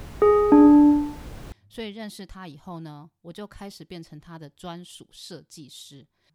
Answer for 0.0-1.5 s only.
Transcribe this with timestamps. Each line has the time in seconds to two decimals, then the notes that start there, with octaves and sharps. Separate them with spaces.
0.22 G#4
0.52 D4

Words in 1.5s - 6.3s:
所以认识他以后呢，我就开始变成他的专属设计师。